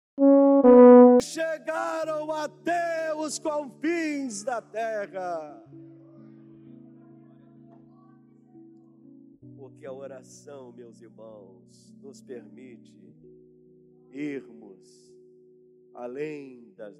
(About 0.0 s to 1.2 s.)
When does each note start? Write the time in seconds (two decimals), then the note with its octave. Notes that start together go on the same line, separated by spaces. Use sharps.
0.19 C#4
0.64 B3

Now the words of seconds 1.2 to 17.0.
chegaram até os confins da terra. Porque a oração, meus irmãos, nos permite irmos além das